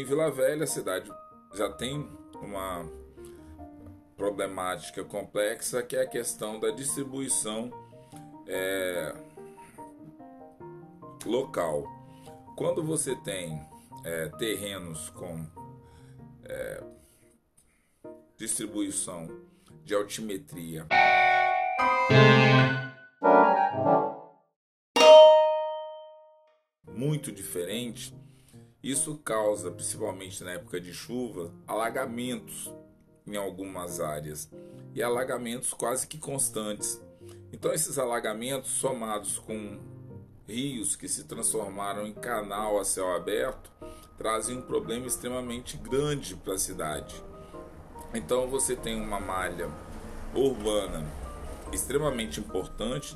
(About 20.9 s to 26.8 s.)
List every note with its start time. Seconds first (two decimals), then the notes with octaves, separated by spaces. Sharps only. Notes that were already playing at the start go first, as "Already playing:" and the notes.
20.91 F#4 E5 F#5 G5
21.79 C5 B5 D#6 C7
22.10 C3 G#3 A3
22.59 F#6
23.24 F#3 A3 C#4 D4 A#4 B4
23.42 G3 G#5 A#5
23.55 G5 G#5 A#5
23.71 G#2 C3
23.85 D3 E3 G3 C#4 D4
24.96 D#5 A#5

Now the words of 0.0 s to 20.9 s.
em Vila Velha, a cidade já tem uma problemática complexa que é a questão da distribuição é, local. Quando você tem é, terrenos com é, distribuição de altimetria